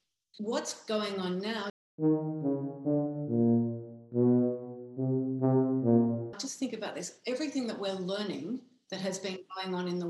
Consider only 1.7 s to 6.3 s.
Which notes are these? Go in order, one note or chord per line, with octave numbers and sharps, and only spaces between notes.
D#3
C#3
D3
A#2
B2
C3
C3
A#2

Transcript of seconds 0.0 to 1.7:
what's going on now?